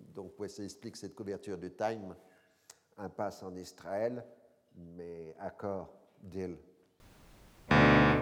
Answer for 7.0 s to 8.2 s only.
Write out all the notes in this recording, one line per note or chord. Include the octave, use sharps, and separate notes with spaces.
D2 B2 D3 D#4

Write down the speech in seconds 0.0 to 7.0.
Donc, ça explique cette couverture du Time, impasse en Israël, mais accord, deal